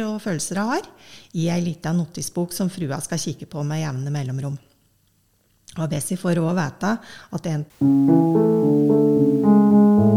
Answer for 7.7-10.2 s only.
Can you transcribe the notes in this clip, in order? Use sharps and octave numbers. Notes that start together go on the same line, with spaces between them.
C#3
E3
A3
D3
A3
C#3
G#3
G#3
A2